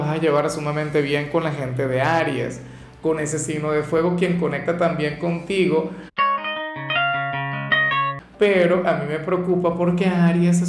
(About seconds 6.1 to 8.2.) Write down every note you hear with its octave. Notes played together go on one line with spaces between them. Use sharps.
G#3 C#5
D#4
D#5
D#4
C#3
D#5
C#3 F5
C#3
C#3
G#3
C#3 D#5
C#3 C#5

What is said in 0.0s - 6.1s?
vas a llevar sumamente bien con la gente de Aries, con ese signo de fuego, quien conecta también contigo,